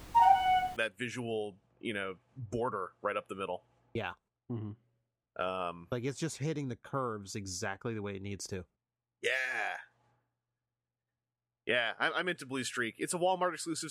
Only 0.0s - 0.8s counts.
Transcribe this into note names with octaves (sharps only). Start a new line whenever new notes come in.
A#5
F#5
G5
F#5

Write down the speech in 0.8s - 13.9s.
that visual, you know, border right up the middle. Yeah. Mhm. Um, Like it's just hitting the curves exactly the way it needs to. Yeah. Yeah, I'm, I'm into Blue Streak. It's a Walmart exclusive,